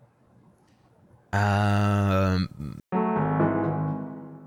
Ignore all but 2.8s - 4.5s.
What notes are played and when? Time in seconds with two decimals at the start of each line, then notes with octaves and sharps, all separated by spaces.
2.92 F#3 A3
3.16 G#1
3.40 G#2 E3
3.63 G#1